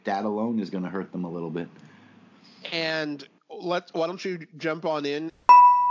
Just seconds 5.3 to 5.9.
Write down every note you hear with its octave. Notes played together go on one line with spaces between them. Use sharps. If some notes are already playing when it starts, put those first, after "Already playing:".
B5